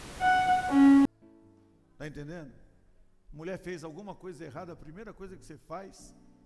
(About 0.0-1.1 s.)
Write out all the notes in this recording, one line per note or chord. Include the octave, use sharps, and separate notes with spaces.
F#5
C#4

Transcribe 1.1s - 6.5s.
Está entendendo? Mulher fez alguma coisa errada, a primeira coisa que você faz,